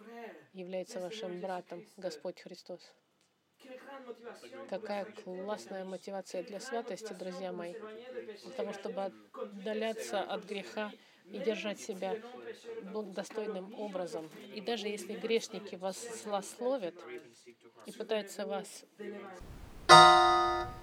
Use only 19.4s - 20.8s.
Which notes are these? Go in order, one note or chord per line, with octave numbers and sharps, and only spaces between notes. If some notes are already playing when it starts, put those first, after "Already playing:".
F4 B4 D#5 F#5 A#5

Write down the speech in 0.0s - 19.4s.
является вашим братом, Господь Христос. Какая классная мотивация для святости, друзья мои, для того, чтобы отдаляться от греха и держать себя достойным образом. И даже если грешники вас злословят и пытаются вас